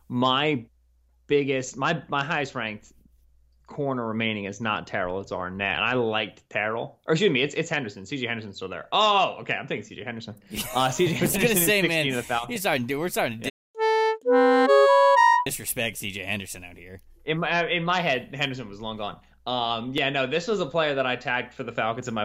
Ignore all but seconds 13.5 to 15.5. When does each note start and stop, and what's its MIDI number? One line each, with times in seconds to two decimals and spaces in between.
13.77 14.11 69
14.26 14.67 60
14.26 14.66 71
14.68 14.85 68
14.68 15.14 73
14.88 15.40 83
15.17 15.35 82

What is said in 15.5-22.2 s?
disrespect CJ Henderson out here. In my in my head, Henderson was long gone. Um, yeah, no, this was a player that I tagged for the Falcons in my